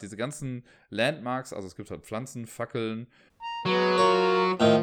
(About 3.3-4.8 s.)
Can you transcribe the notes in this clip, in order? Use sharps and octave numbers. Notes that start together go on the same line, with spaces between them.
A#5
F#3 G#3 B3
F4 A#4 C#5
A2 D#3 F3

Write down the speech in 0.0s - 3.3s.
Diese ganzen Landmarks, also es gibt halt Pflanzen, Fackeln,